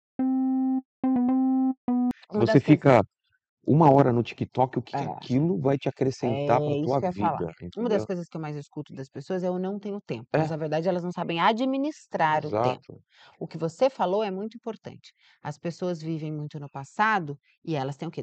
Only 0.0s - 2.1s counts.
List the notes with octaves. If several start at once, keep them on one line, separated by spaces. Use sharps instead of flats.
C4
C4
B3
C4
B3